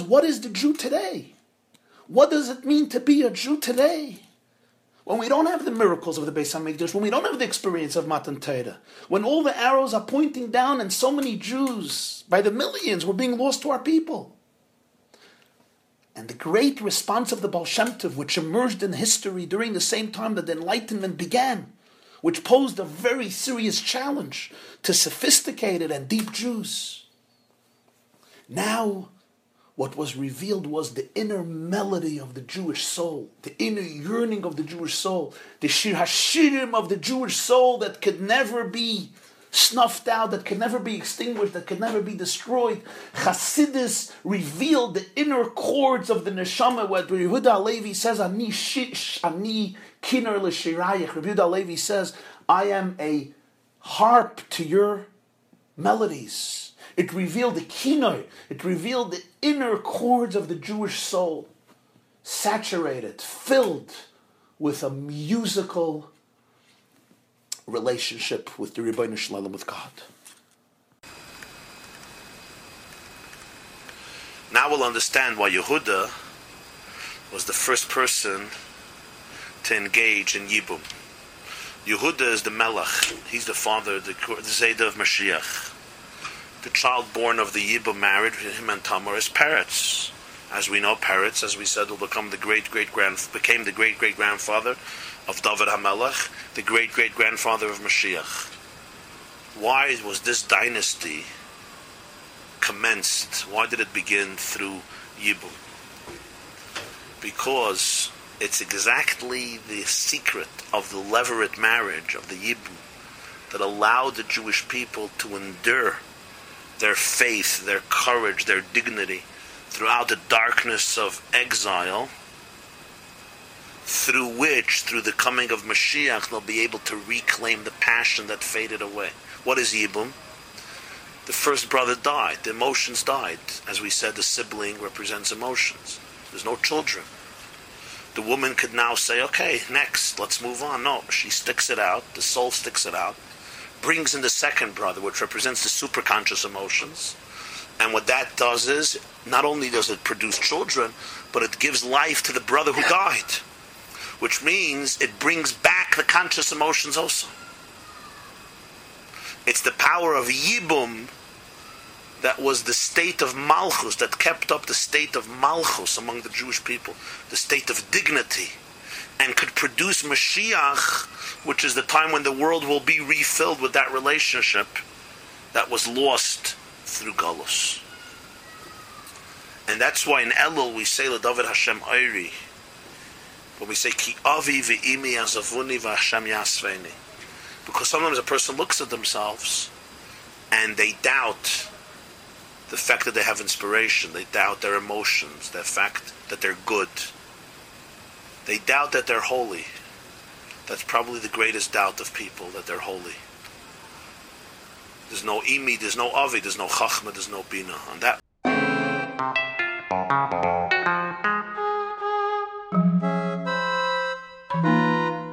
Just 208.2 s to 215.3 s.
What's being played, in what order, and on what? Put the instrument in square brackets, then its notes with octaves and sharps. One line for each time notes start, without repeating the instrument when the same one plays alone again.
[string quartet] C#3 E3 C5 [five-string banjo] A3 F#5 [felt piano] C4 [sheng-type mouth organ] G5
[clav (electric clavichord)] C3
E5
F4
F#2
C#3
F2
F2
F#4
F3
G#3
[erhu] G#4
G#4
[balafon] F3 F#3
[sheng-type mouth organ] C#4 G#4 E5
C5 B5 E6
[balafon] E3 B5 [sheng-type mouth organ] C#5
[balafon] A#3 D#4 [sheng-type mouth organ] F4 B4 A#5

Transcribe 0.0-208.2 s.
what is the Jew today? What does it mean to be a Jew today? When we don't have the miracles of the Beis Hamikdash, when we don't have the experience of Matan Torah, when all the arrows are pointing down and so many Jews, by the millions, were being lost to our people. And the great response of the Baal Shem Tov, which emerged in history during the same time that the Enlightenment began, which posed a very serious challenge to sophisticated and deep Jews now, what was revealed was the inner melody of the Jewish soul, the inner yearning of the Jewish soul, the shir hashirim of the Jewish soul that could never be snuffed out, that could never be extinguished, that could never be destroyed. Chasidus revealed the inner chords of the neshama, where Yehuda Halevi says, "Ani shish, ani kiner l'shirayich." Yehuda Halevi says, "I am a harp to your melodies." It revealed the kinoi. It revealed the inner chords of the Jewish soul, saturated, filled with a musical relationship with the Ribbono Shel Olam, with God. Now we'll understand why Yehuda was the first person to engage in Yibum. Yehuda is the Melech. He's the father, the, the Zayda of Mashiach the child born of the Yibum married, him and Tamar, is Peretz. As we know, Peretz, as we said, will become the great great grand became the great great grandfather of David Hamelech, the great great grandfather of Mashiach. Why was this dynasty commenced? Why did it begin through Yibum? Because it's exactly the secret of the levirate marriage of the Yibum that allowed the Jewish people to endure their faith, their courage, their dignity throughout the darkness of exile, through which, through the coming of Mashiach, they'll be able to reclaim the passion that faded away. What is Yibum? The first brother died, the emotions died. As we said, the sibling represents emotions. There's no children. The woman could now say, okay, next, let's move on. No, she sticks it out, the soul sticks it out, brings in the second brother, which represents the superconscious emotions. And what that does is, not only does it produce children, but it gives life to the brother who died. Which means it brings back the conscious emotions also. It's the power of Yibum that was the state of Malchus, that kept up the state of Malchus among the Jewish people, the state of dignity and could produce Mashiach, which is the time when the world will be refilled with that relationship that was lost through Galus. And that's why in Elul we say David Hashem Oiri, when we say Ki Avi V'imi Azavuni V'Hashem Yasveni. Because sometimes a person looks at themselves and they doubt the fact that they have inspiration, they doubt their emotions, the fact that they're good, they doubt that they're holy. That's probably the greatest doubt of people, that they're holy. There's no imi, there's no avi, there's no chachma, there's no bina. On that